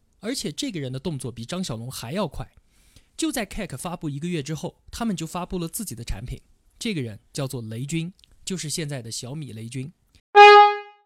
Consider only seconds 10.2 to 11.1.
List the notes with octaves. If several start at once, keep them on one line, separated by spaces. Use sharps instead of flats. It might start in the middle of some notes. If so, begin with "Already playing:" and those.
G#4